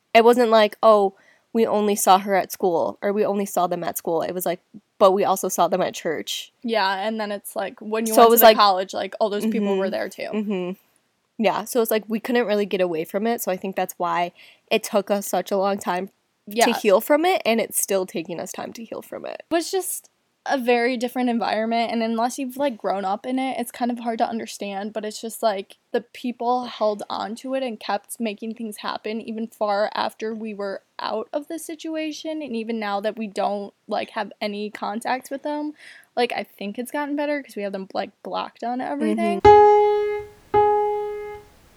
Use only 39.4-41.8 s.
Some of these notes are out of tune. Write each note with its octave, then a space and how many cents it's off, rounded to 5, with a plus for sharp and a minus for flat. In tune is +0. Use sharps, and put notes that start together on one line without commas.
G#4 +5
G#4 +5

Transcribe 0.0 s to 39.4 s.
It wasn't like, oh, we only saw her at school or we only saw them at school. It was like, but we also saw them at church. Yeah, and then it's like when you So it went was to like- college, like all those people Mhm. were there too. hmm Yeah, so it's like we couldn't really get away from it. So I think that's why it took us such a long time Yeah, to heal from it, and it's still taking us time to heal from it. it was just a very different environment, and unless you've like grown up in it, it's kind of hard to understand. But it's just like the people held on to it and kept making things happen even far after we were out of the situation, and even now that we don't like have any contact with them. Like I think it's gotten better because we have them like blocked on everything.